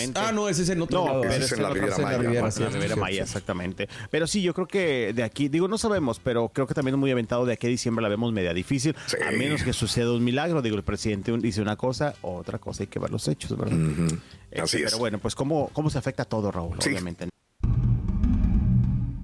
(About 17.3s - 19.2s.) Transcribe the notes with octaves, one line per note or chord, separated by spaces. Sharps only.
B2
C#3
F#3
G#3
B3
G#3
F#3
B2
C#3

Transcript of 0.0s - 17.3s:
Ah, no, ese es en otro no, ese es en la Riviera Maya. la Riviera Maya, exactamente. Pero sí, yo creo que de aquí, digo, no sabemos, pero creo que también es muy aventado de aquí a diciembre la vemos media difícil. A menos que suceda un milagro. Digo, el presidente dice una cosa, otra cosa, hay que ver los hechos, ¿verdad? Este, Así es. Pero bueno, pues cómo, cómo se afecta todo, Raúl, obviamente, ¿no?